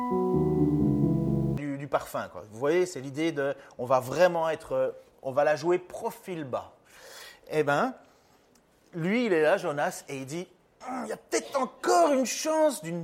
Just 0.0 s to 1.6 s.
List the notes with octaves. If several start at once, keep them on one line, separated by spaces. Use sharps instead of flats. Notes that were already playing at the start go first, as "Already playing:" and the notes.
Already playing: B3 B5
F#3
D#2
D3
C#2
E3
C#2